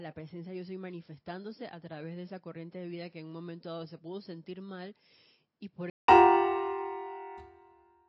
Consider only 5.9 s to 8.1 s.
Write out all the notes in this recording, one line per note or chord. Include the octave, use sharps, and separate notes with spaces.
F4 G4 F#5 A#5 E7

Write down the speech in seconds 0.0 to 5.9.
la presencia yo soy manifestándose a través de esa corriente de vida que en un momento dado se pudo sentir mal y por